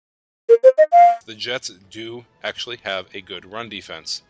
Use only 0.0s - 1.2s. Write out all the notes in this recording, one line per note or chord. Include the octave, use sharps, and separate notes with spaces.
A#4
C5
D#5
F5